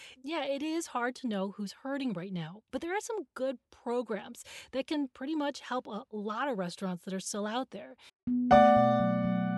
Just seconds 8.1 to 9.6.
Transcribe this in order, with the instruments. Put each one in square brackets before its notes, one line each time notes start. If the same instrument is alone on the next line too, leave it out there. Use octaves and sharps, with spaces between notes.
[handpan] B3
[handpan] A3 [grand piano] D5 F#5
[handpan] B2
F#3
F#3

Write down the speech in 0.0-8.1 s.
yeah, it is hard to know who's hurting right now, but there are some good programs that can pretty much help a lot of restaurants that are still out there.